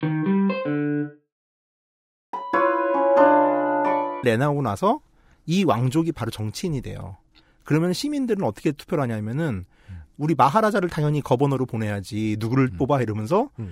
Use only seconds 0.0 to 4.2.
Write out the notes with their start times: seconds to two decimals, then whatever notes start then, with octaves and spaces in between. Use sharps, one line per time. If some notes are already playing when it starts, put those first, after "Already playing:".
0.03 D#3
0.26 G3
0.50 C5
0.65 D3
2.33 B5
2.53 E4 F4 B4 C#5
2.94 C#4
3.16 C#3 D4 F4 D#5
3.84 D5 B5 C#6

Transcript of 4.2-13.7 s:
내놔오고 나서 이 왕족이 바로 정치인이 돼요. 그러면 시민들은 어떻게 투표를 하냐면은 우리 마하라자를 당연히 거버너로 보내야지 누구를 뽑아 이러면서